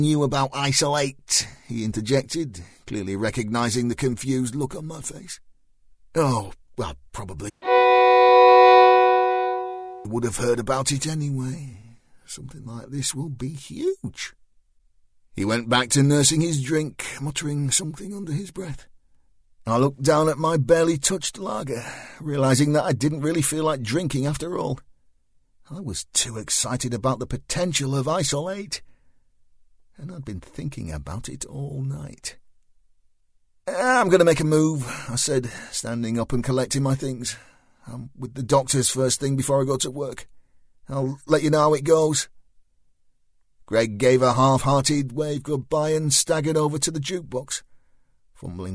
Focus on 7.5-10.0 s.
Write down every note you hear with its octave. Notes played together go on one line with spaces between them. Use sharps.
F#4 B4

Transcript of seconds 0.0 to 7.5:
you about ISOL 8, he interjected, clearly recognizing the confused look on my face. Oh, I probably